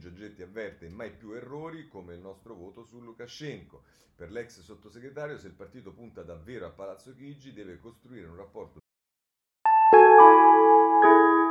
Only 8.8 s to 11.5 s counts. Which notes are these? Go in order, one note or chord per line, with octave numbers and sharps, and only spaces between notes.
A5
F#4 A4 G#5
E4 B5 D6
E4 G#4 G#6